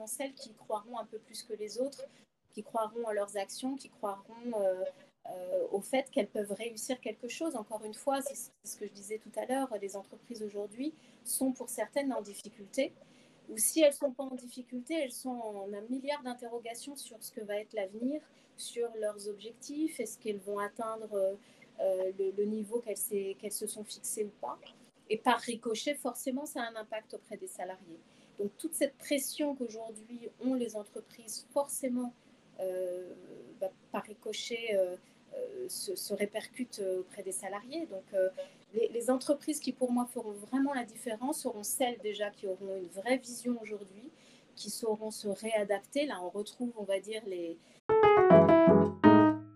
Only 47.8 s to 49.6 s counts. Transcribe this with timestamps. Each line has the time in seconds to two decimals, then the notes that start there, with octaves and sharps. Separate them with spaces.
47.89 A4
48.03 G#4
48.17 F#4
48.30 F#2 E3 G#3 E4
48.49 E4
48.67 F#2 E3 G#3
49.04 A2 G#3 D#4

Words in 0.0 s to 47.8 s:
celles qui croiront un peu plus que les autres, qui croiront en leurs actions, qui croiront euh, euh, au fait qu'elles peuvent réussir quelque chose. Encore une fois, c'est ce que je disais tout à l'heure, les entreprises aujourd'hui sont pour certaines en difficulté ou si elles ne sont pas en difficulté, elles sont en un milliard d'interrogations sur ce que va être l'avenir, sur leurs objectifs, est-ce qu'elles vont atteindre euh, le, niveau qu'elles qu se sont fixées ou pas. Et par ricochet, forcément, ça a un impact auprès des salariés. Donc toute cette pression qu'aujourd'hui ont les entreprises, forcément, euh, bah, par ricochet, euh, se, se, répercute auprès des salariés. Donc, les, entreprises qui, pour moi, feront vraiment la différence seront celles déjà qui auront une vraie vision aujourd'hui, qui sauront se réadapter. Là, on retrouve, on va dire, les,